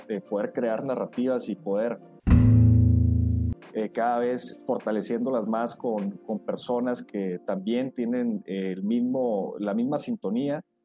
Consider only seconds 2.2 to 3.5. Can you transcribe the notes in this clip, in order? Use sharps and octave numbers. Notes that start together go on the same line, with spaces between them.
E2 A2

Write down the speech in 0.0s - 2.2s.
De poder crear narrativas y poder